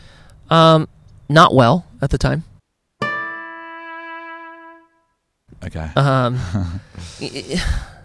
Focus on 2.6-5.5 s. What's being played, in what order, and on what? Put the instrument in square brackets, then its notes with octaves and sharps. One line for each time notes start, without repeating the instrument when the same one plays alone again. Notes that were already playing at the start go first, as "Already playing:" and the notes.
[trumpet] E4 [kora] D5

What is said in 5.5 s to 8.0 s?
Okay. Um, I-